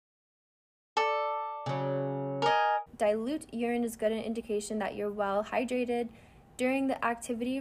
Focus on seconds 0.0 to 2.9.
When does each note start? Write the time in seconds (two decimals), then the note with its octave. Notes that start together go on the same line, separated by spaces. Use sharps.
0.97 A4 D5
1.66 C#3 F#3
2.42 A#4 D#5 G#5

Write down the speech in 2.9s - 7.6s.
dilute urine is good an indication that you're well hydrated. During the activity,